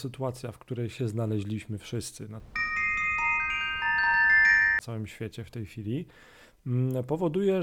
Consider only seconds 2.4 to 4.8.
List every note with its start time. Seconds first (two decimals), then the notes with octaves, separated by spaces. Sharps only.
2.55 D#6 A#6 D7
2.76 D#6 C7 D#7
2.97 D#6 C7 D#7
3.18 A#5 C7 D#7
3.40 G6
3.50 D7 F7
3.61 G6
3.82 A#5 A6
3.98 G6
4.03 A#5
4.14 A6
4.24 G6
4.30 A6 C7
4.45 G6 A#6 D7